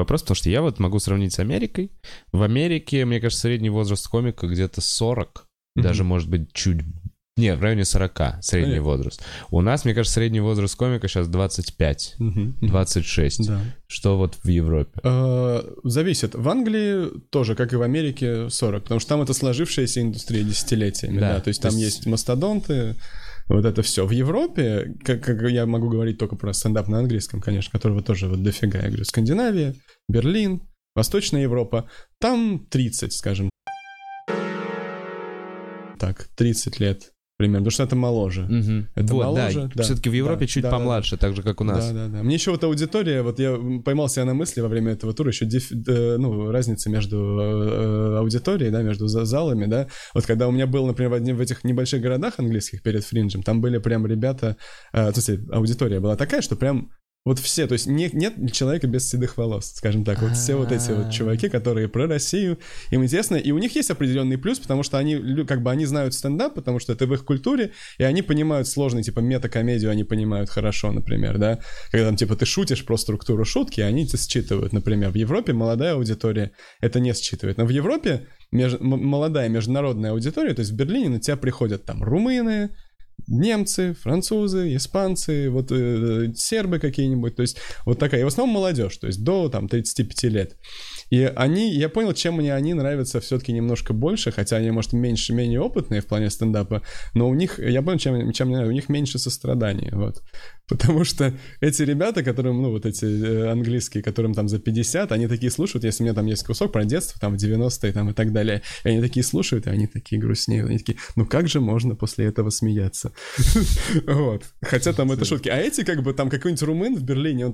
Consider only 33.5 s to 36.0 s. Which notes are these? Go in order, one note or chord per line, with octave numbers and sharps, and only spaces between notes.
G5
E3 F#3 G#3 A4 A#4